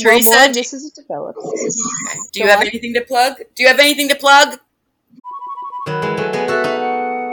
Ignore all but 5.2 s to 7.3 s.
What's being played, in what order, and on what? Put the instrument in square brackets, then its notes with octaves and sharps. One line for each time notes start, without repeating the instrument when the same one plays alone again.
[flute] B5
C#6
B5
C#6
B5
C#6
B5
C#6
[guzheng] D#3 F#3 [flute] B5
[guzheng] E3 G#3
[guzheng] F#3 A3 [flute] G#5
[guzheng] G#3 B3 [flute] G#5
[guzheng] F#4 A4 [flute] E5
[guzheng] D#4 F#4
[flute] F#5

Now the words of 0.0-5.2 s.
Teresa, well, more do- this as it develops. Do you Go have on. anything to plug? Do you have anything to plug?